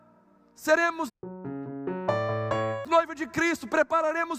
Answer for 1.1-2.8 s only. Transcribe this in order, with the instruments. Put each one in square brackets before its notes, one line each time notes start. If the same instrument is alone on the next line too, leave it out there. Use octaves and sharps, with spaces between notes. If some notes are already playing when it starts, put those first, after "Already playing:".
[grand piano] F#3
C#3
C#3
F#3
A2 D5
A2
A2 C#5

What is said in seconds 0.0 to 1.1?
seremos